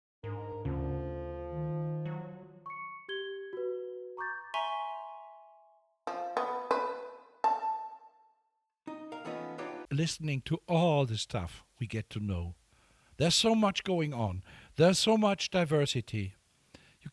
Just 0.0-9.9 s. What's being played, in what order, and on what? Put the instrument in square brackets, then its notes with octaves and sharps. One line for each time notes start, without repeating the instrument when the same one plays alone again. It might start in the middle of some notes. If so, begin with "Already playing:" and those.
[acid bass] G#2 [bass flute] D4 [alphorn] A#4
[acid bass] D2 [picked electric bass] C#3 [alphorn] F3
[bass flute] D#3
[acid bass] F#3
[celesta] C#6 C#7
G4 G#6 G7
F#4 B4
A#5 C#6 D6 G6 A6
[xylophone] E5 G#5 A#5 C6 C#6
[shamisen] F3
B3
B4
A5
[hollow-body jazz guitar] D#4
A#4 F5
E3 A3 B3 C#4 D#4 F4
B3 D4 D#4 F4 G4 C#5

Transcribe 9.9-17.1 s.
listening to all the stuff we get to know. There's so much going on. There's so much diversity. You